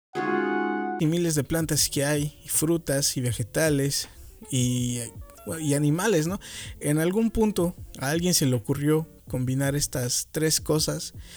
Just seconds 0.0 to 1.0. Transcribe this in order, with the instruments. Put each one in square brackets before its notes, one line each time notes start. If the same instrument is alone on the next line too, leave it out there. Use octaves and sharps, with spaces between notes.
[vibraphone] G#3 C#4 D#4 [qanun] F4 F#4 G#4 [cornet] F#5